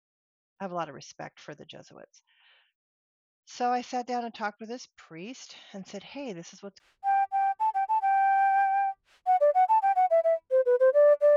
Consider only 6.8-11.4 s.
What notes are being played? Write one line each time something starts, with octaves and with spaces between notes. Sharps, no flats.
G5
G5
A5
G5
A5
G5
F#5
D5
F#5
A5
G5
F#5
E5
E5
C5
B4
C5
D5
D5